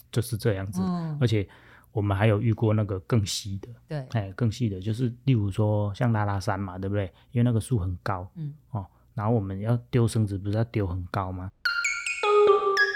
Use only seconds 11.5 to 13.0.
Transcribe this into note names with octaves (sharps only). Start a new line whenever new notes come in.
F6
C#7
D#7
G#4
G4
G#6